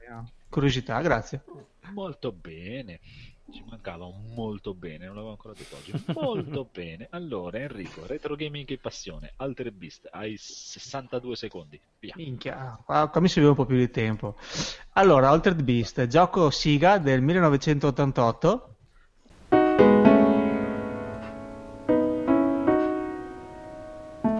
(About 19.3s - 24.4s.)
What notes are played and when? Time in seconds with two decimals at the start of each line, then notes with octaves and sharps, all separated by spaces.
19.52 D#4 F#4
19.79 G#3 B3
20.05 A3 C#4
21.89 B3 D#4
22.27 C#4 E4
22.67 D#4 F#4
24.24 A3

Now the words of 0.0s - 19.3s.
ah. Curiosità, grazie. Molto bene. Ci mancava molto bene, non l'avevo ancora detto oggi. Molto bene. Allora, Enrico, retro gaming e passione, Alter Beast, hai 62 secondi. Via. Minchia, qua, qua mi serviva un po' più di tempo. Allora, Altered Beast, gioco Siga del 1988,